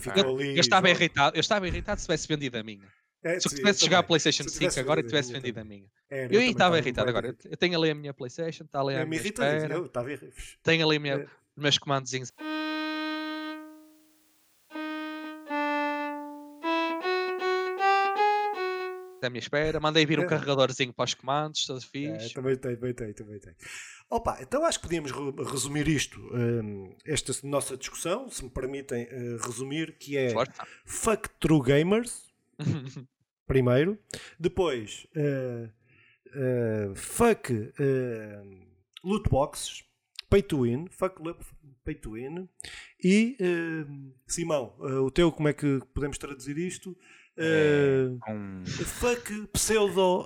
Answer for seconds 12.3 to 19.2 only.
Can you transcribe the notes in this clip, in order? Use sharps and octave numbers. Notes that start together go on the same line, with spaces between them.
D#4
D#4
D4
E4
F#4
F#4
G4
G#4
F#4